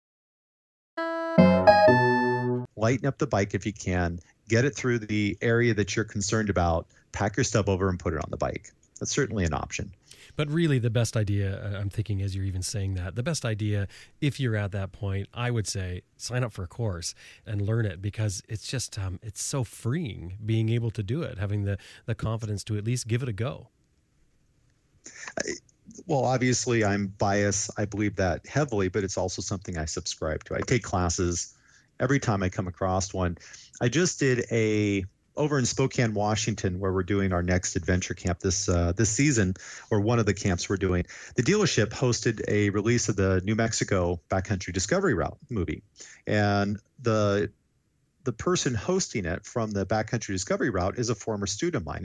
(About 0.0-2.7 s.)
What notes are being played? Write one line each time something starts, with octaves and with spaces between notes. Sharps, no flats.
E4
F#2 C5
D#5 G#5
B2 A5